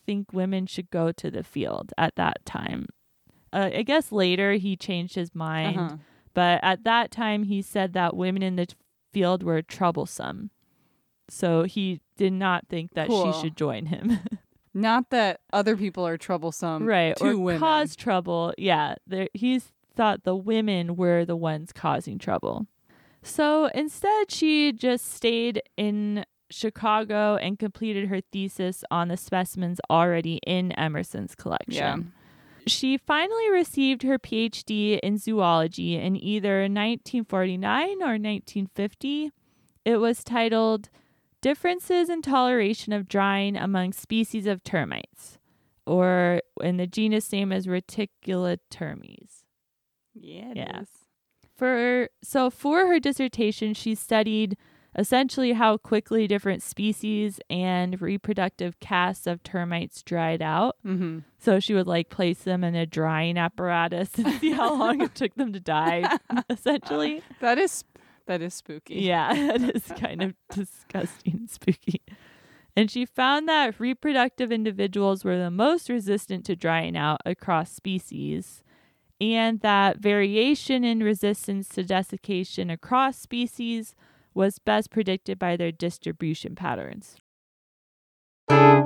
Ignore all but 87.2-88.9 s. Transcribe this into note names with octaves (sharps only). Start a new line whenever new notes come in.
C#3 D4 E4 G#4 A4